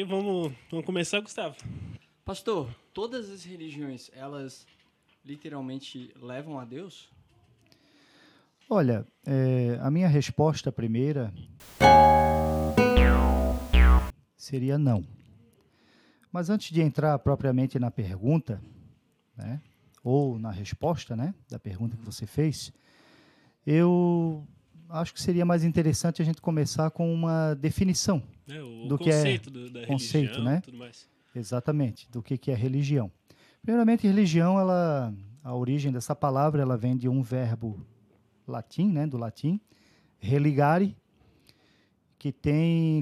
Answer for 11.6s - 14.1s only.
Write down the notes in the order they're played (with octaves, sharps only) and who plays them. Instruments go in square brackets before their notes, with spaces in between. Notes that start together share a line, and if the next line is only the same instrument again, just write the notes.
[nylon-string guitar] D#2 F#5 G#5
B3
[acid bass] C2
B1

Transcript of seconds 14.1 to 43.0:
seria não. Mas antes de entrar propriamente na pergunta, né, ou na resposta né, da pergunta que você fez, eu acho que seria mais interessante a gente começar com uma definição é, do que é do, da conceito, religião, né? Exatamente, do que, que é religião. Primeiramente, religião, ela, a origem dessa palavra, ela vem de um verbo latim, né, do latim, religare, que tem